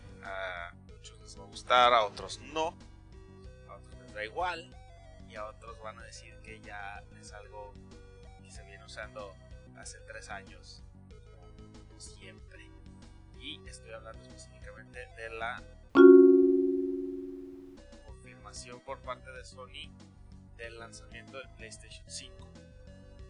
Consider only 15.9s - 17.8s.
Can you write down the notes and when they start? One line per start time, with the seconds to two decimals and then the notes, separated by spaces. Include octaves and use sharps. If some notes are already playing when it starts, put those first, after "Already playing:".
15.95 C#4 F4 F#4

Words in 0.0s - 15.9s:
a muchos les va a gustar, a otros no. A otros les da igual. Y a otros van a decir que ya es algo que se viene usando hace tres años. siempre. Y estoy hablando específicamente de la